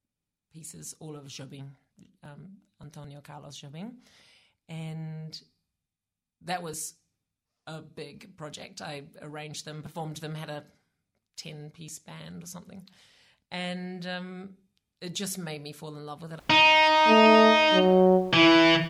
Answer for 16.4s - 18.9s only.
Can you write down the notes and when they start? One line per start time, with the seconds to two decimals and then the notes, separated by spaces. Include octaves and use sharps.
16.50 D#4
17.08 A3
17.73 F#3
18.33 E3 E4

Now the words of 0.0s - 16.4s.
pieces, all of Jobim, um, Antonio Carlos Jobim. And that was a big project. I arranged them, performed them, had a 10 piece band or something. And um, it just made me fall in love with it.